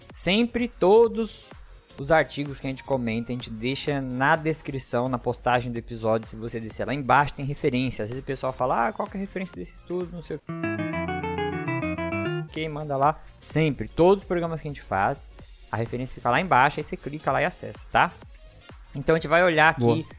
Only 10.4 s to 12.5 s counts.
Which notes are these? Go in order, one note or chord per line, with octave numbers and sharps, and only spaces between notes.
E3
G#2 E4
E3 D#4
F2 E4
D3 F#4
F2 A4
D3 G#4
E3 F#4
C3 E4
F2 D#4
F2 E4
G2 E4
D#3 F4